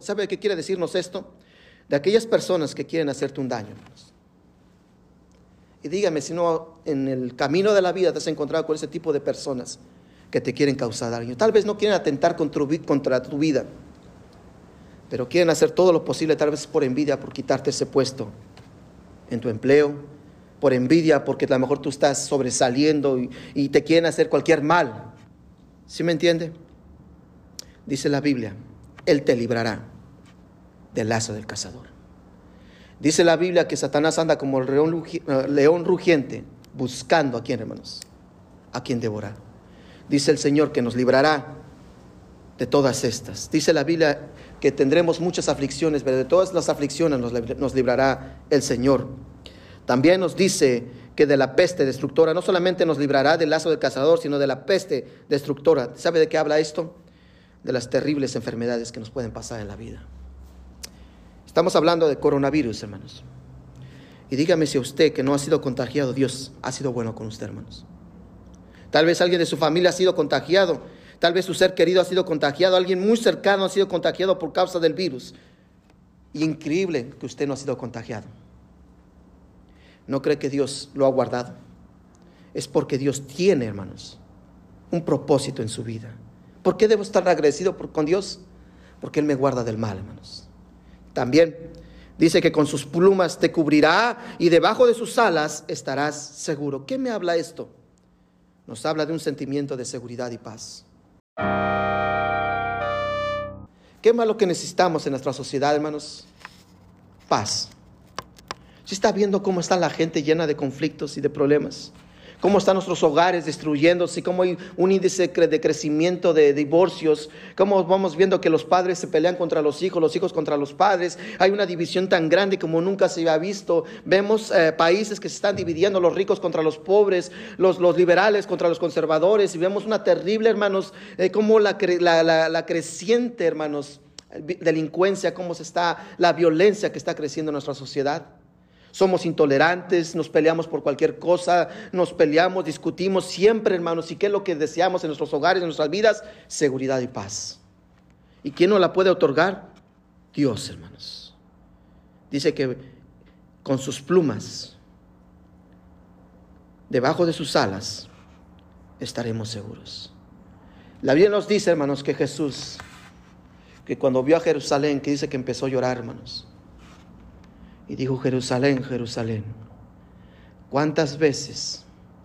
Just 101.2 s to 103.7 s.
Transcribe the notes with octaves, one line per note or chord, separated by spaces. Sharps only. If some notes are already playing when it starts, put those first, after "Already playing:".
C2 G2 A#3 D4 D#5 G5
D5 D#6